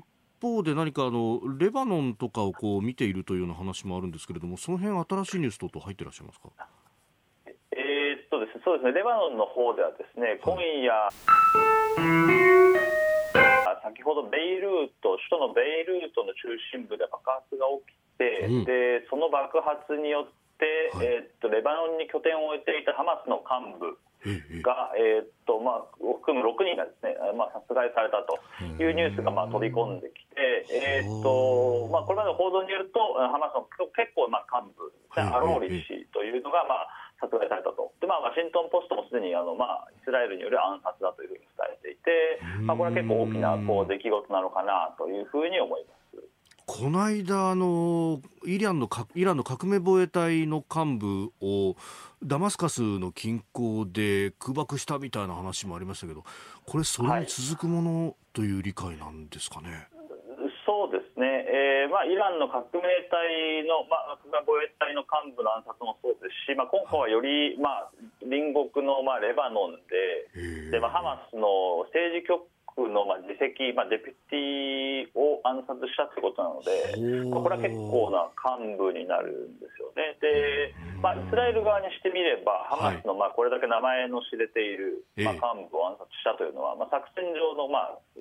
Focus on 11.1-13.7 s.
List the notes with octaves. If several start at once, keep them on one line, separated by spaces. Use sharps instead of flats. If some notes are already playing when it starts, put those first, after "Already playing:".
E6
A4
E3
F4 F#4
D#5
B4 C5 G5 C6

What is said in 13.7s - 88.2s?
先ほどベイルート、首都のベイルートの中心部で爆発が起きて、うん、でその爆発によって、はい、えー、っとレバノンに拠点を置いていたハマスの幹部、が、えー、っと、まあ、含む6人がですね、まあ、殺害されたと いうニュースが、まあ、飛び込んできて、えー、っと、まあ、これまでの報道によると、ハマスの結構、まあ、幹部、アローリ氏というのが、まあ、殺害されたと。で、まあ、ワシントンポストもすでに、あの、まあ、イスラエルによる暗殺だというふうに伝えていて、まあ、これは結構大きな、こう、出来事なのかなというふうに思います。この間、あの、イランの、イランの革命防衛隊の幹部をダマスカスの近郊で空爆したみたいな話もありましたけど、これ、それに続くものという理解なんですかね？はいそうですね、えーまあ、イランの革命隊の、まあ、革命防衛隊の幹部の暗殺もそうですし、まあ、今回はより、まあ、隣国の、まあ、レバノンで、でまあ、ハマスの政治局の、まあ、自責、まあ、デピュティを暗殺したということなので、まあ、これは結構な幹部になるんですよね。で、まあ、イスラエル側にしてみれば、ハマスの、まあ、これだけ名前の知れている、まあ、幹部を暗殺したというのは、まあ、作戦上の、まあ、